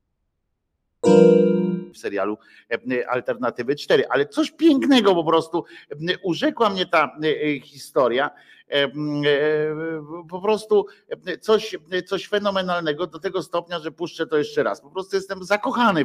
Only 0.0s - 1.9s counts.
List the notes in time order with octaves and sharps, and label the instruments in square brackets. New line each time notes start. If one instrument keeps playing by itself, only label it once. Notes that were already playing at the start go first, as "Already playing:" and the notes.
[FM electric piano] F3 G3 D4 F4 A#4 B4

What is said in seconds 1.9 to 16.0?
w serialu Alternatywy 4, ale coś pięknego po prostu urzekła mnie ta historia po prostu coś, coś fenomenalnego do tego stopnia, że puszczę to jeszcze raz. Po prostu jestem zakochany